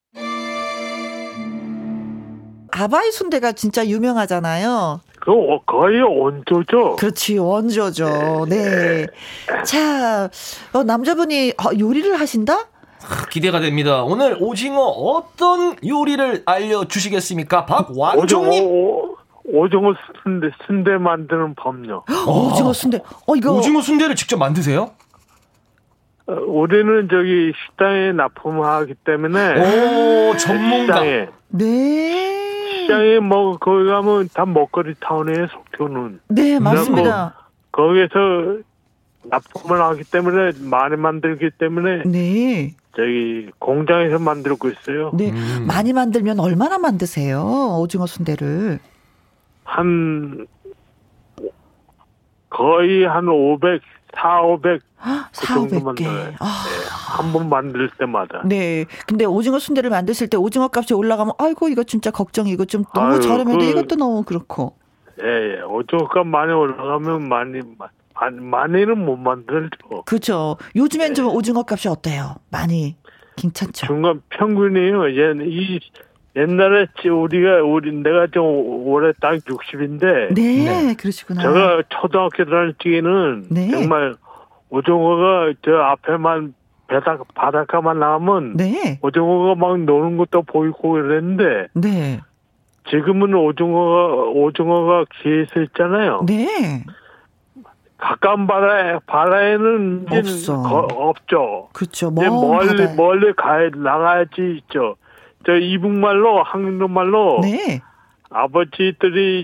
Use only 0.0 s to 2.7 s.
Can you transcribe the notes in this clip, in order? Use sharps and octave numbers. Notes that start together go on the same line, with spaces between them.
A#3 E4 D5 D6 C7
D2 A2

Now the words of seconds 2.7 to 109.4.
아바이 순대가 진짜 유명하잖아요. 그 어, 거의 온조죠. 그렇지, 원조죠. 네. 자, 어, 남자분이 어, 요리를 하신다? 기대가 됩니다. 오늘 오징어 어떤 요리를 알려주시겠습니까? 오징어, 박완종님. 오- 오징어 순대, 순대 만드는 법요. 오징어 순대. 어, 이거. 오징어 순대를 직접 만드세요? 어, 우리는 저기 식당에 납품하기 때문에 오, 전문가. 시장에 네. 시장에 뭐 거기 가면 다 먹거리 타운이에요 속초는 네, 맞습니다. 거기에서 납품을 하기 때문에 많이 만들기 때문에 네. 저기 공장에서 만들고 있어요. 네. 음. 많이 만들면 얼마나 만드세요? 오징어 순대를. 한 거의 한 500, 4, 500그 4, 정도 500개. 만들어요. 아. 한번 만들 때마다. 네. 근데 오징어 순대를 만드실 때 오징어 값이 올라가면 아이고 이거 진짜 걱정이고 좀 너무 아유, 저렴해도 그- 이것도 너무 그렇고. 예, 예. 오징어 값 많이 올라가면 많이 많이 많이는 못 만들죠. 그렇죠. 요즘엔 좀 오징어 값이 어때요? 많이 괜찮죠. 중간 평균이에요. 얘, 이 옛날에 찌- 우리가 우리 내가 좀 올해 딱 60인데 네, 그러시구나. 제가 초등학교 다닐 때는 네. 정말 오징어가 저 앞에만 바닥 바닷가만 나오면 네. 오징어가 막 노는 것도 보이고 그랬는데 네. 지금은 오징어가 오징어가 기에서 있잖아요. 네. 가까운 바다에 바다에는 없어. 거- 없죠. 그렇죠. 멀리 바다에. 멀리 가 나가야지 있죠. 저 이북말로 한국말로 네. 아버지들이